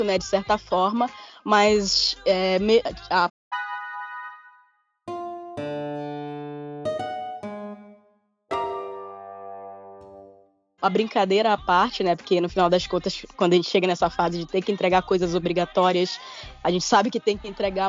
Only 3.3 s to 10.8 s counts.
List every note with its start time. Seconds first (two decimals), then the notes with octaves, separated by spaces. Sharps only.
3.52 G#5 B5 D#6 F#6 A#6
5.08 F4
5.57 D3
6.85 D#5
6.99 F#5
7.43 G#3
8.51 G2 G4 E5 F5 A#5 D6